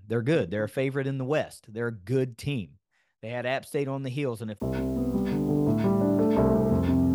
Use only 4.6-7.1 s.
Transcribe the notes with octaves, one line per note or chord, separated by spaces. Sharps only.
C2
C3
B3
G3
D3
D3
A2
G3
D4
A3
C2
C2
F2
C3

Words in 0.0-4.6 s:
They're good. They're a favorite in the West. They're a good team. They had App State on the heels, and if